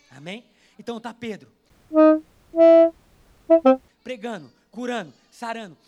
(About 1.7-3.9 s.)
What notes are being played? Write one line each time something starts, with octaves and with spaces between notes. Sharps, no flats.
D#4
E4
E4
C4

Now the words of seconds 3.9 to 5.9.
pregando, curando, sarando.